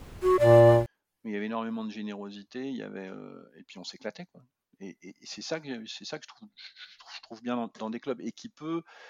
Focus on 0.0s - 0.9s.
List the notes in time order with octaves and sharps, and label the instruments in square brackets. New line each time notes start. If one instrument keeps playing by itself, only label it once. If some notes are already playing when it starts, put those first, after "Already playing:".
[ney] F#4
[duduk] A#2 [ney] D5